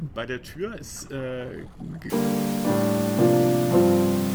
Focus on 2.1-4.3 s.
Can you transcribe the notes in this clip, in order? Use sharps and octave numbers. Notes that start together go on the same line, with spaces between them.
D3 G3 A#3
A2 G3 D4
C3 F3 A#3 D4 F4
G2 F3 C4 F4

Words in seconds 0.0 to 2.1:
bei der Tür ist, äh,